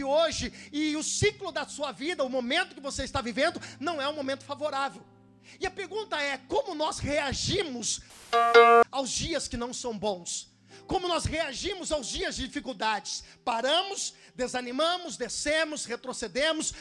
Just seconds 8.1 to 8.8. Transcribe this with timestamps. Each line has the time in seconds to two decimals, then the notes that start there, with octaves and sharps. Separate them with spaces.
8.33 A#3
8.54 A#3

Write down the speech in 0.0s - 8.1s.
hoje e o ciclo da sua vida, o momento que você está vivendo, não é um momento favorável. E a pergunta é: como nós reagimos